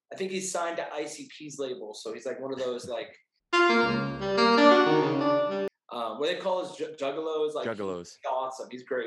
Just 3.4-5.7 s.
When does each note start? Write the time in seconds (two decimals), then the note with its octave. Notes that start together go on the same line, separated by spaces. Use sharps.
3.53 F4
3.69 A#3
3.83 C#2
4.21 G3
4.37 A#3
4.57 D4
4.71 F#4
4.86 D#3
5.01 C#3
5.20 D4
5.50 G3